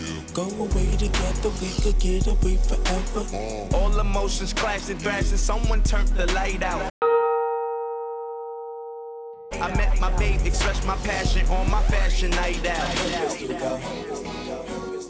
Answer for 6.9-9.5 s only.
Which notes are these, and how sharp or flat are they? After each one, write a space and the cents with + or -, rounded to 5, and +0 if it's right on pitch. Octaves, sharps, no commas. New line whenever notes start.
A#4 +0 G5 +0 D#6 +35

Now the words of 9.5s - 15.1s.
I met my babe, expressed my passion on my fashion night out. Her pistol go.